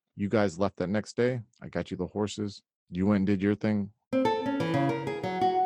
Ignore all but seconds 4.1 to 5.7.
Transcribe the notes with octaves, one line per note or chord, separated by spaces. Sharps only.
C4
A4
C#4
E3
C#3
A#4
G#4
F#3
F#4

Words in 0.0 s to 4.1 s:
You guys left that next day. I got you the horses. You went and did your thing.